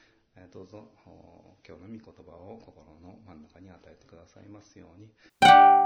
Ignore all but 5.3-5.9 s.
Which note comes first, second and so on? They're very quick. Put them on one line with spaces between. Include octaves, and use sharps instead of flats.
G5 F#5 G4